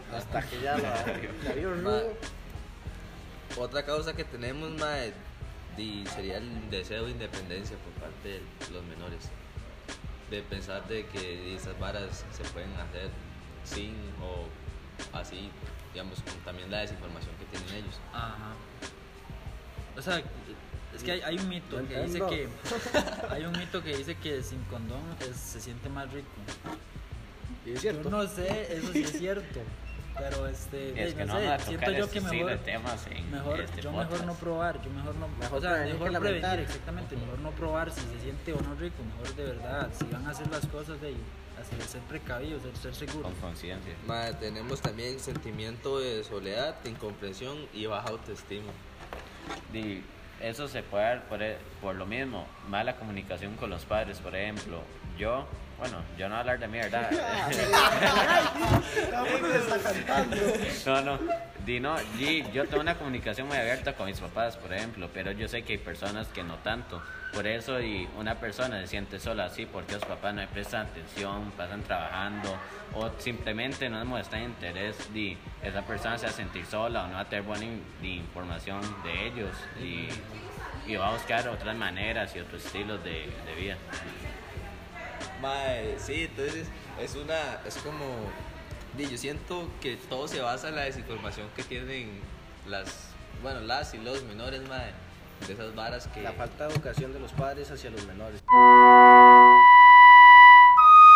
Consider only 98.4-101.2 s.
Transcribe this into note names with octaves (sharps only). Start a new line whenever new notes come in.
B3 F#4 B5
D#6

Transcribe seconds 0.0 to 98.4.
Hasta que ya la, la vio rudo. Otra causa que tenemos, mae, di, sería el deseo de independencia por parte de los menores. De pensar de que esas varas se pueden hacer sin o así, digamos, con también la desinformación que tienen ellos. Ajá. O sea, es que hay, hay un mito No que dice que hay un mito que dice que sin condón es- se siente más rico. Y es Yo cierto. no sé, eso sí es cierto. Pero este, Es que no sé, a siento yo que mejor de temas en mejor, este yo podcast. mejor no probar, yo mejor no, Mejor o sea, prevenir mejor prevenir, lamentar. exactamente, mejor no probar si se siente o no rico, mejor de verdad, si van a hacer las cosas de hacer, ser precavidos, ser, ser seguros. Con conciencia. Tenemos también sentimiento de soledad, incomprensión y baja autoestima. Di, eso se puede dar por, e- por lo mismo, mala comunicación con los padres, por ejemplo. Yo, bueno, yo no voy a hablar de mí, ¿verdad? no, no, di, no, di, yo tengo una comunicación muy abierta con mis papás, por ejemplo, pero yo sé que hay personas que no tanto. Por eso, y una persona se siente sola así porque los papás no le prestan atención, pasan trabajando o simplemente no demuestran interés, di, esa persona se va a sentir sola o no va a tener buena in- información de ellos y, y va a buscar otras maneras y otros estilos de, de vida. Mae, sí, entonces es una, es como, di, yo siento que todo se basa en la desinformación que tienen las, bueno, las y los menores, mae, de esas varas que... La falta de educación de los padres hacia los menores.